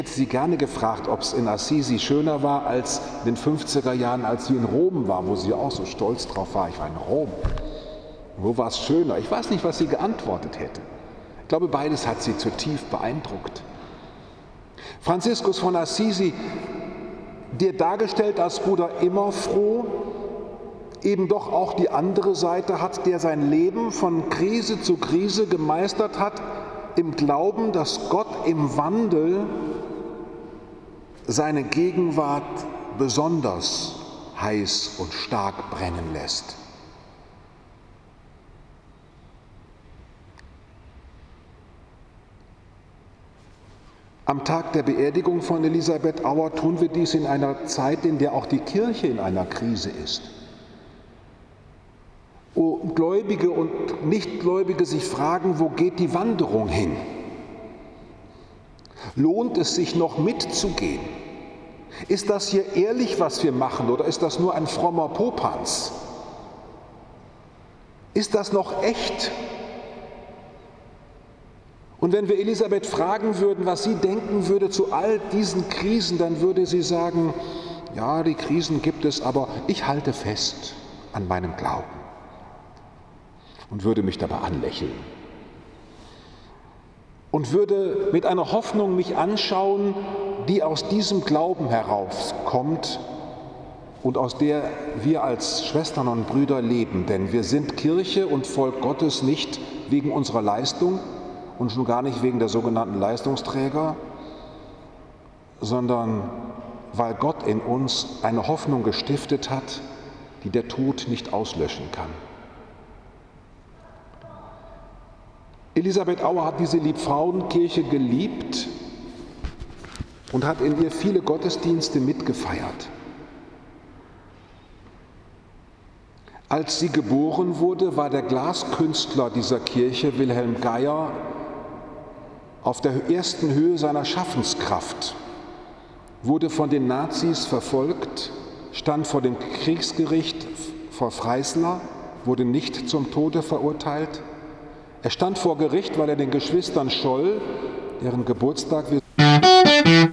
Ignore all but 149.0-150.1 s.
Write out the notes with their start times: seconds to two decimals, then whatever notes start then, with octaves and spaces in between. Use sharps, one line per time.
149.19 D3
149.43 F#4
149.66 D4
149.86 E3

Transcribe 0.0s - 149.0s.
hätte sie gerne gefragt, ob es in Assisi schöner war als in den 50er Jahren, als sie in Rom war, wo sie auch so stolz drauf war. Ich war in Rom. Wo war es schöner? Ich weiß nicht, was sie geantwortet hätte. Ich glaube, beides hat sie zutiefst beeindruckt. Franziskus von Assisi, dir dargestellt als Bruder immer froh, eben doch auch die andere Seite hat, der sein Leben von Krise zu Krise gemeistert hat, im Glauben, dass Gott im Wandel seine Gegenwart besonders heiß und stark brennen lässt. Am Tag der Beerdigung von Elisabeth Auer tun wir dies in einer Zeit, in der auch die Kirche in einer Krise ist Gläubige und Nichtgläubige sich fragen, wo geht die Wanderung hin? Lohnt es sich noch mitzugehen? Ist das hier ehrlich, was wir machen, oder ist das nur ein frommer Popanz? Ist das noch echt? Und wenn wir Elisabeth fragen würden, was sie denken würde zu all diesen Krisen, dann würde sie sagen, ja, die Krisen gibt es, aber ich halte fest an meinem Glauben und würde mich dabei anlächeln. Und würde mit einer Hoffnung mich anschauen, die aus diesem Glauben herauskommt und aus der wir als Schwestern und Brüder leben. Denn wir sind Kirche und Volk Gottes nicht wegen unserer Leistung und schon gar nicht wegen der sogenannten Leistungsträger, sondern weil Gott in uns eine Hoffnung gestiftet hat, die der Tod nicht auslöschen kann. Elisabeth Auer hat diese Liebfrauenkirche geliebt und hat in ihr viele Gottesdienste mitgefeiert. Als sie geboren wurde, war der Glaskünstler dieser Kirche, Wilhelm Geier, auf der ersten Höhe seiner Schaffenskraft, wurde von den Nazis verfolgt, stand vor dem Kriegsgericht vor Freisler, wurde nicht zum Tode verurteilt er stand vor Gericht, weil er den Geschwistern Scholl, deren Geburtstag wir